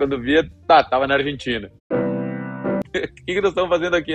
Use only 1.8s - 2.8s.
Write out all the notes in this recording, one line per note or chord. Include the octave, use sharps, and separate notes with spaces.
C3 E3 G3 B3 E4
C3 E3 G3 B3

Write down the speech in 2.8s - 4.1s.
O que, que nós estamos fazendo aqui?